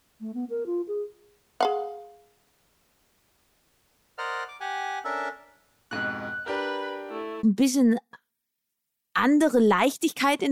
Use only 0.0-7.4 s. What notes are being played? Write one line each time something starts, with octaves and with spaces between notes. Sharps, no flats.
A3
B3
A#4
F4
G#4
G#4 F5 F#5
A#4 C5 D5 D#5 F#5 F6
D6
G4 F#5 G#5
C#4 D4 A4 A#4 E5
F2 G#2 B2 F#6
D4 G4 A#4 B4 B5
A3 E4